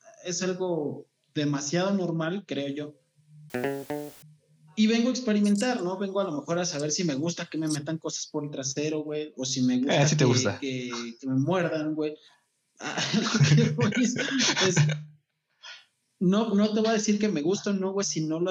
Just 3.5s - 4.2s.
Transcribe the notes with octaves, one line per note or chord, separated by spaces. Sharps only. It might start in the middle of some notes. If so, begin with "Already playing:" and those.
B2
C#3
D3